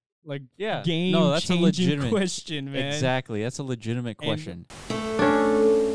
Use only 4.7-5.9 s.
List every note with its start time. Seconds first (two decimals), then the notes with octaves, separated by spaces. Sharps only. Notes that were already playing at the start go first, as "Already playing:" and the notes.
4.90 A3
5.19 C#4 D4